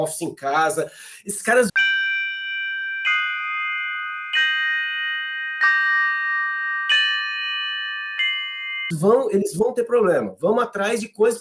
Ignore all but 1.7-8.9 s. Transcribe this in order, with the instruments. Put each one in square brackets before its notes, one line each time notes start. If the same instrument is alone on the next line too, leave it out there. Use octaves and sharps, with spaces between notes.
[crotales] G6 D7 F#7
D#6 F#6 C7 D#7 F#7
G6 A#6 D#7 F#7
D6 G6 A#6
A6 D#7 F#7
A6 C7 F#7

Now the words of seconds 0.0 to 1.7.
office em casa. Esses caras